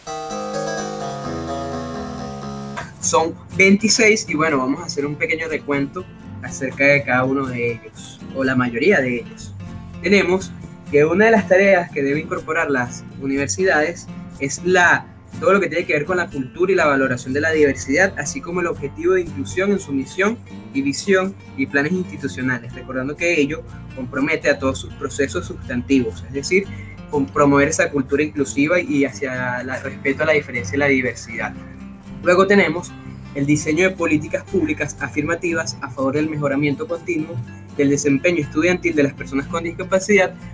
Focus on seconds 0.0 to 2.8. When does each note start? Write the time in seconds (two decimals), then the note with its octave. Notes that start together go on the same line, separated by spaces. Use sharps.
0.07 D#3 E5
0.30 G#2 E5
0.53 D#3 C#5
0.67 E4
0.77 G#2 F#4
1.00 C#3
1.24 E2
1.48 C#3
1.72 E2
1.94 C#2
2.18 C#2
2.42 C#2